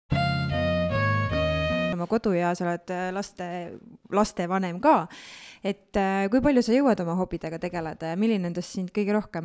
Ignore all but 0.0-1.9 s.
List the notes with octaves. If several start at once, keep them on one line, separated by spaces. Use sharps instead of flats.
F2 C#3 F3 G#3 F5
F2 F3 B3 D#5
G#2 D#3 A#3 C#5
D#2 D#3 A#3 C#4 D#5
F3 B3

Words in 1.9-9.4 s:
oma kodu ja sa oled äh, laste, lastevanem ka. et äh, kui palju sa jõuad oma hobidega tegeleda ja milline nendest sind kõige rohkem